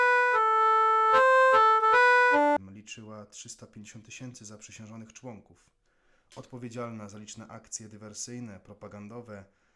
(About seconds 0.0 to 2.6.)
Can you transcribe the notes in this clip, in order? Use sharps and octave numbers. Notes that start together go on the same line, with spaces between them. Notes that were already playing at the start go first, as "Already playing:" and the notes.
Already playing: B4
A4
C5
A4
A4
B4
D4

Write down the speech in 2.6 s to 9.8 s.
liczyła 350 tysięcy zaprzysiężonych członków. Odpowiedzialna za liczne akcje dywersyjne, propagandowe